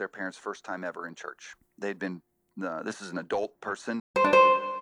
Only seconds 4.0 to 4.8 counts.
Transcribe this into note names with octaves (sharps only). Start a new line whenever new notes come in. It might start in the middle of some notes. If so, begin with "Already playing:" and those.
C5
D4
C5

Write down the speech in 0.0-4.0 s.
their parents' first time ever in church. They'd been uh, this is an adult person